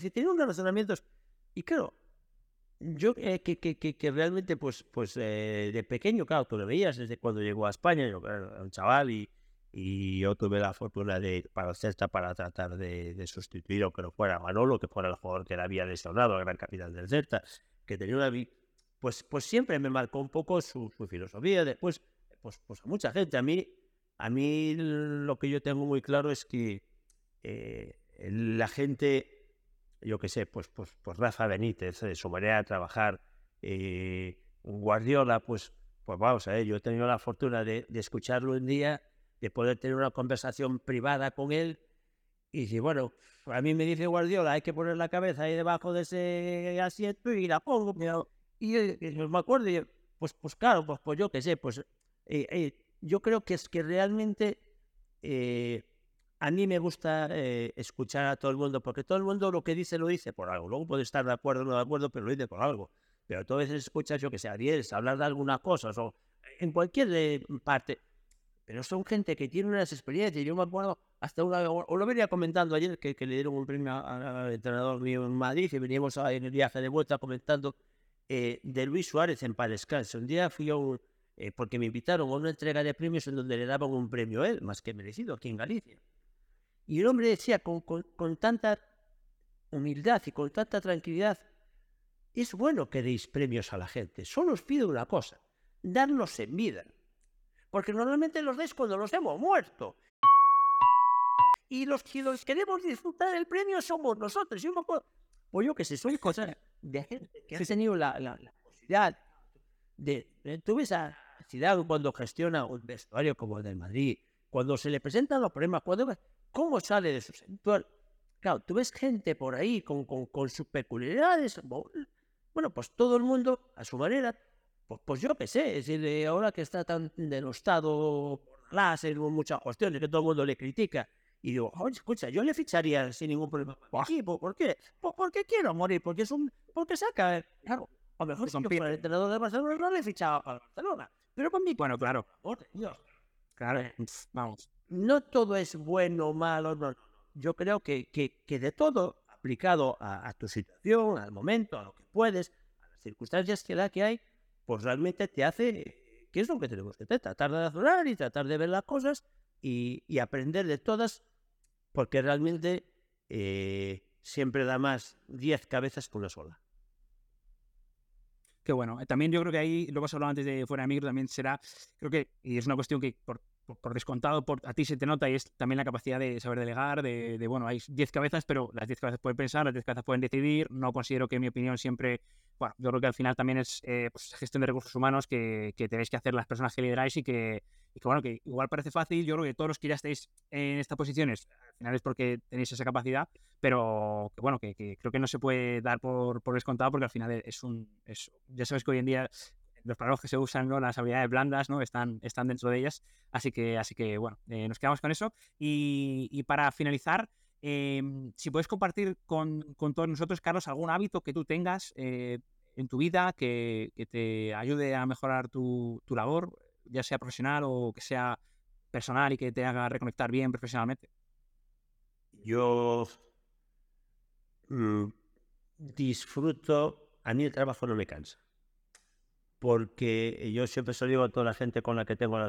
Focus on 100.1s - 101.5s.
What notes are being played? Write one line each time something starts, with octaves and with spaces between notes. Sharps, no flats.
C#6
B5
B5